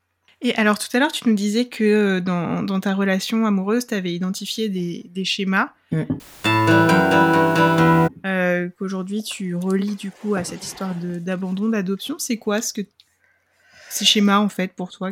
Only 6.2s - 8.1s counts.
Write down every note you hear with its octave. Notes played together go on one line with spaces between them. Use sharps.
A2 A5
E3 G3
F#2 G5
E3 G3
G2
E3 G3
E2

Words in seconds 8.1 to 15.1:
euh, qu'aujourd'hui tu relis du coup à cette histoire d'abandon, d'adoption. C'est quoi ce que ces schémas en fait pour toi?